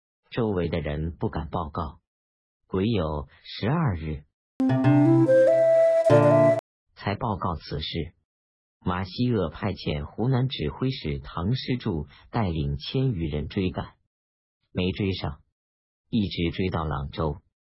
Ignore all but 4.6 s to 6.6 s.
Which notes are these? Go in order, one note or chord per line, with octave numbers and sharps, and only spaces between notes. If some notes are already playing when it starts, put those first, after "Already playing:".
Already playing: C4
C3
C3 D4
E4
C5
E5
E5
A#2 D3 D5
D5
E5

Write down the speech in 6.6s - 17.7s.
才报告此事。马希厄派遣湖南指挥使唐师柱带领千余人追赶，没追上，一直追到朗州。